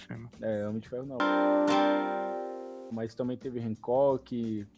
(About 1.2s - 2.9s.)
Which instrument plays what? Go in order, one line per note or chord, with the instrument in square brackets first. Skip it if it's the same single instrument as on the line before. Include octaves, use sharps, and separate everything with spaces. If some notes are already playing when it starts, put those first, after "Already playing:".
Already playing: [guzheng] G3 C4 F4 A#4 [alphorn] D4
[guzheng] G3 C4 F4 A#4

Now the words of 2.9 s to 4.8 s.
mas também teve Hancock,